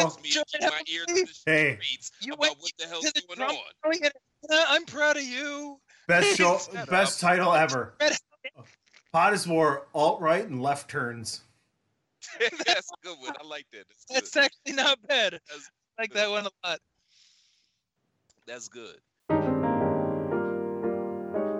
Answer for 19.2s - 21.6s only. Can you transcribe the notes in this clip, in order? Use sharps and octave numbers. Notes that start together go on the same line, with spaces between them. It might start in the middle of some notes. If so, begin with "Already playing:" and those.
G2 D#3 G#3 C#4 D#4 G4
C4
A#3
G2 D#3 G#3 C#4 G4
G3 A#3 F4 A#4
G3 A#3 F4 A#4
G#3 D#4 G4 C#5